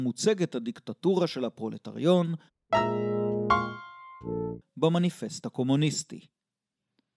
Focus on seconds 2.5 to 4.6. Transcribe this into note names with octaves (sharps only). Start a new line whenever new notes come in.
A#2 G#3 E5 A#5 E6
F5 C6 C#6
A#1 A4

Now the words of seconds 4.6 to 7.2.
במניפסט הקומוניסטי.